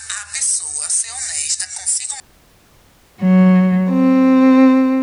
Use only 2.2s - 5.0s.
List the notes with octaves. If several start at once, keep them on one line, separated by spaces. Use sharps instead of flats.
F#3
C4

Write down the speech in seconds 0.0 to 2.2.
à pessoa ser honesta consigo